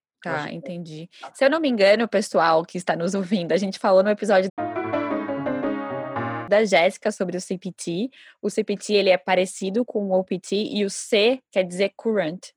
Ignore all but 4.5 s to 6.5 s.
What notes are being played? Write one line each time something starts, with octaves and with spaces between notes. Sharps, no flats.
A2 D#4 F4
E4 F#4
A2
D4 E4
G#3 C#4 D#4
C#4
C#3
C4 D4
G#3 C#4 D#4
C3
A#2